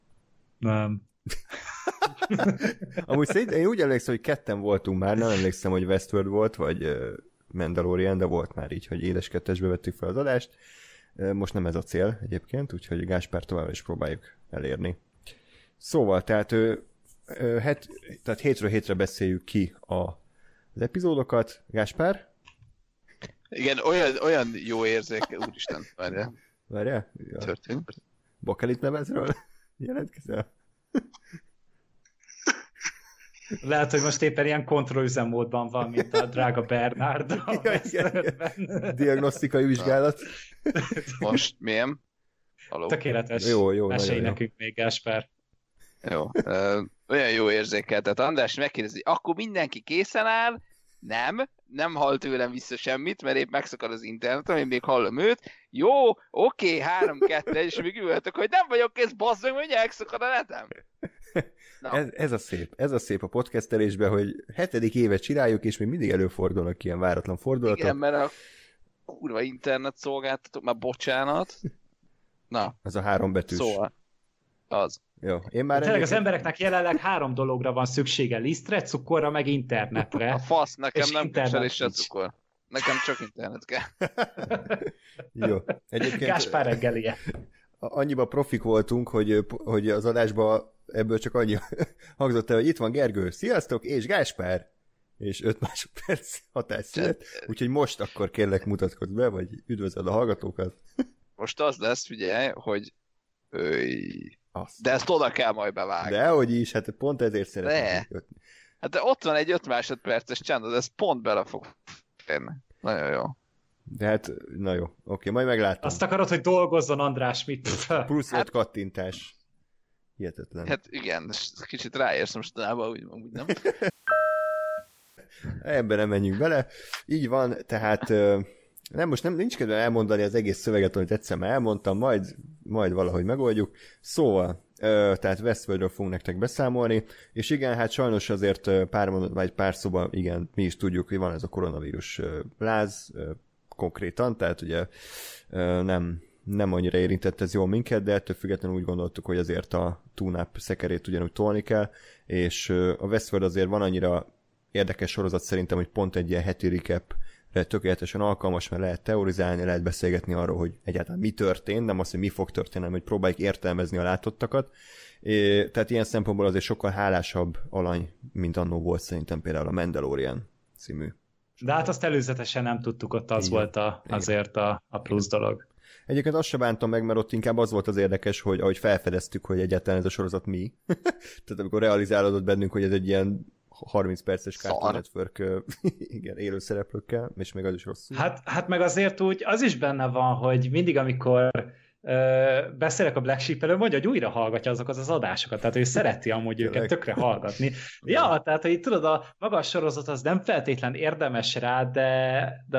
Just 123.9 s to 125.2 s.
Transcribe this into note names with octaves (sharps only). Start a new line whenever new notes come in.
D#5 E6 G6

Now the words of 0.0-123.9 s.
Nem. Amúgy szerintem én úgy emlékszem, hogy ketten voltunk már, nem emlékszem, hogy Westworld volt, vagy Mandalorian, de volt már így, hogy édes kettesbe vettük fel az adást. Most nem ez a cél egyébként, úgyhogy Gáspár továbbra is próbáljuk elérni. Szóval, tehát, het, tehát hétről hétre beszéljük ki a, az epizódokat. Gáspár? Igen, olyan, olyan jó érzék, úristen, várjál. Várjál? Ja. Történt. Bakelit nevezről jelentkezel? Lehet, hogy most éppen ilyen kontrollüzemmódban van, mint a drága Bernard a ja, igen, igen. Diagnosztikai vizsgálat. Most milyen? Haló. Tökéletes. Jó, jó. Mesélj nekünk jó. még, Gásper. Jó. Uh, olyan jó érzékel. Tehát András megkérdezi, akkor mindenki készen áll? Nem, nem hall tőlem vissza semmit, mert épp megszakad az internet, én még hallom őt. Jó, oké, három, kettő, és még ültök, hogy nem vagyok kész, bazd meg, hogy elszakad a netem. Ez, ez, a szép, ez a szép a podcastelésben, hogy hetedik évet csináljuk, és még mindig előfordulnak ilyen váratlan fordulatok. Igen, mert a kurva internet szolgáltatók, már bocsánat. Na. Ez a három betűs. Szóval. Az. Jó, én már Tényleg az embereknek jelenleg három dologra van szüksége, lisztre, cukorra, meg internetre. A fasz, nekem nem kell a cukor. Nekem csak internet kell. Jó. Egyébként... Gáspár reggelie. Annyiba profik voltunk, hogy, hogy az adásban ebből csak annyi hangzott el, hogy itt van Gergő, sziasztok, és Gáspár! És 5 másodperc hatásszünet, úgyhogy most akkor kérlek mutatkozz be, vagy üdvözöld a hallgatókat. Most az lesz, figyelj, hogy. Azt. De ezt oda kell majd bevágni. De hogy is, hát pont ezért szeretném. De. Hát de ott van egy 5 másodperces csend, ez pont bele fog férni. Nagyon jó. De hát, na jó, oké, majd meglátom. Azt akarod, hogy dolgozzon András, mit Plusz hát, öt kattintás. Hihetetlen. Hát igen, kicsit ráérsz mostanában, úgy, úgy nem.